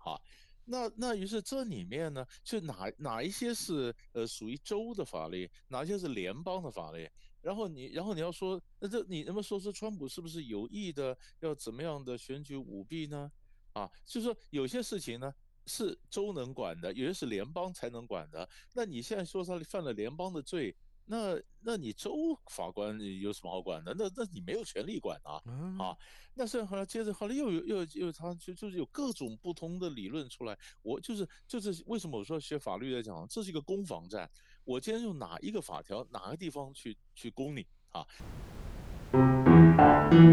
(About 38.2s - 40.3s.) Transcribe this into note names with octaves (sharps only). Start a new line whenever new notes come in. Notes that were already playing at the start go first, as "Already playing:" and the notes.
C3
E2 E3
D2 D3
E3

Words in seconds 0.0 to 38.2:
好，那那于是这里面呢，就哪哪一些是呃属于州的法律，哪一些是联邦的法律？然后你，然后你要说，那这你能不能说说川普是不是有意的要怎么样的选举舞弊呢？啊，就是说有些事情呢是州能管的，有些是联邦才能管的。那你现在说他犯了联邦的罪？那那你州法官有什么好管的？那那你没有权利管啊！啊，那是后来接着后来又有又又他就就是有各种不同的理论出来。我就是就是为什么我说学法律来讲，这是一个攻防战。我今天用哪一个法条哪个地方去去攻你啊？